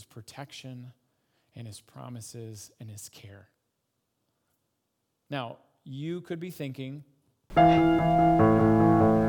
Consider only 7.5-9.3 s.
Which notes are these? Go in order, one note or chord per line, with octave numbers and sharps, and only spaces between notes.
E3 F5
E3
E3
E3
A2
A2
E3
A2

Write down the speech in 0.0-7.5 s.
protection and his promises and his care. Now, you could be thinking,